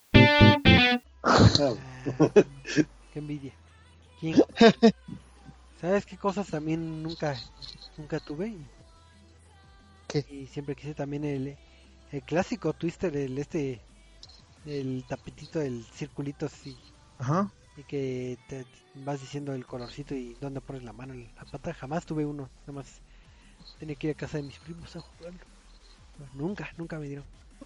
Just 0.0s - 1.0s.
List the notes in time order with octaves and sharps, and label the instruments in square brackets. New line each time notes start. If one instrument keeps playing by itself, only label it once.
[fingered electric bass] A2 C3 [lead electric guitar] D4
[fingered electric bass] G#2 B2
[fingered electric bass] F2 A2 [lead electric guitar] C4
[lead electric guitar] B3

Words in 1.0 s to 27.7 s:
Ah, Ah, qué envidia. ¿Quién? ¿Sabes qué cosas también nunca nunca tuve? ¿Qué? y siempre quise también el, el clásico Twister, el este, el tapetito, el circulito así, Ajá. y que te vas diciendo el colorcito y dónde pones la mano en la pata. Jamás tuve uno, nada más tenía que ir a casa de mis primos a jugarlo. Nunca, nunca me dieron.